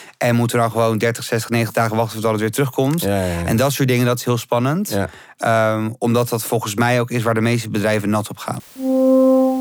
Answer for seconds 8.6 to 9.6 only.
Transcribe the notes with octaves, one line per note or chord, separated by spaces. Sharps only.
C4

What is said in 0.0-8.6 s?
En moeten dan gewoon 30, 60, 90 dagen wachten tot het weer terugkomt. Ja, ja, ja. En dat soort dingen, dat is heel spannend. Ehm, omdat dat volgens mij ook is waar de meeste bedrijven nat op gaan.